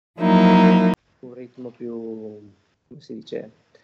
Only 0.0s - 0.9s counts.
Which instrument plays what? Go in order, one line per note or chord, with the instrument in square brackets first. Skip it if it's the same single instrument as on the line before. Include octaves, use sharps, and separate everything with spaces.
[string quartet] F3 F#3 A#3 D#4 E4